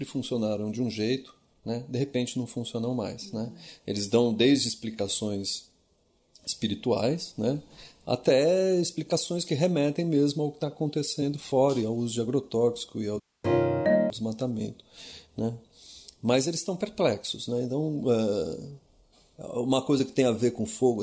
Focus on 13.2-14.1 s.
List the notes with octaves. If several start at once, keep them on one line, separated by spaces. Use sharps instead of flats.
G2 C3 D#3 C#4 F4
G3 A#3 D#5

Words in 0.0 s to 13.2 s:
funcionaram de um jeito, né? De repente não funcionam mais, né? Eles dão desde explicações espirituais, né? Até explicações que remetem mesmo ao que está acontecendo fora, e ao uso de agrotóxico e ao